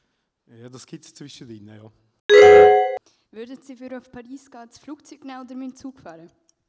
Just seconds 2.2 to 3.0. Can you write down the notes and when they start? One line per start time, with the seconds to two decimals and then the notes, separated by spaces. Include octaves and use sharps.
2.30 G#4
2.34 B4
2.38 C5
2.42 F#5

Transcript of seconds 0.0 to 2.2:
Ja, das gibt es zwischendrin, ja.